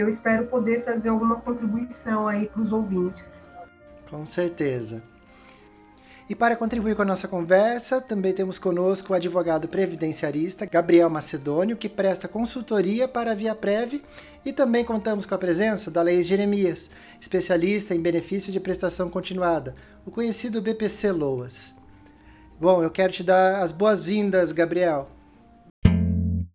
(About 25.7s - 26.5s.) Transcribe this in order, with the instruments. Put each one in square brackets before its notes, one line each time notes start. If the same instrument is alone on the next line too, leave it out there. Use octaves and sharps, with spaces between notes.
[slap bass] F2 F3 G#3 A3